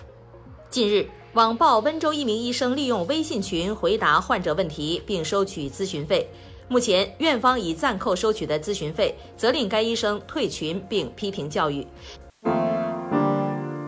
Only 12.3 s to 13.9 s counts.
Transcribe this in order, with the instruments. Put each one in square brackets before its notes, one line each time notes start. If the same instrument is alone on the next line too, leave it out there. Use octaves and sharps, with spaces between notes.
[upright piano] F2 D#3 A#3 F4 [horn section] A3
[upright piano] D3 F3 A#3 D4 F4 [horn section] G3